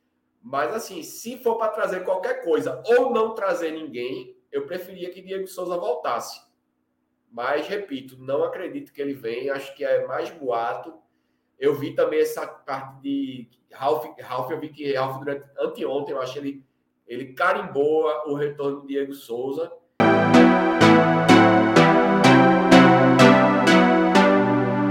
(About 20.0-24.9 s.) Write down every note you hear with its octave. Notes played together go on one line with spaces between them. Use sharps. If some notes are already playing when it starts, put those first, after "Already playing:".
Already playing: A2 E3 G3 B3 E4 G5
F#3 B3 E4
A2 E3 B3 E4 F#5
A2 F#3 C4 E4 F#5
E3 G3 B3 E4
C3 F#3 C4 E4 G5
C3 F#3 C4 E4 F#5
C3 G3 B3 D4 E5
F#3 B3 E4 F#5
B2 G3 D4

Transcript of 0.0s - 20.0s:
Mas assim, se for para trazer qualquer coisa ou não trazer ninguém, eu preferia que Diego Souza voltasse. Mas, repito, não acredito que ele venha. Acho que é mais boato. Eu vi também essa parte de Ralph. Ralph eu vi que Ralph, durante anteontem, eu acho ele, ele carimbou o retorno de Diego Souza.